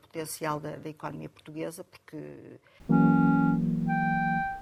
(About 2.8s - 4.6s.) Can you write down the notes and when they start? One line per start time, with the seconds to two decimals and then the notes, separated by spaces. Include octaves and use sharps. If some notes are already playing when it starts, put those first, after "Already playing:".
2.89 E3 F#3 A#3 C#4
3.88 G5